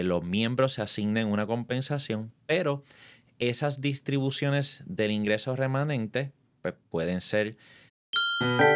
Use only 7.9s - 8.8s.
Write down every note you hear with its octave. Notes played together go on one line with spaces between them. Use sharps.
F6 G7
B2 B3
D3 A4 G5 G6 B6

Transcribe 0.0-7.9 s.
los miembros se asignen una compensación, pero esas distribuciones del ingreso remanente pues, pueden ser,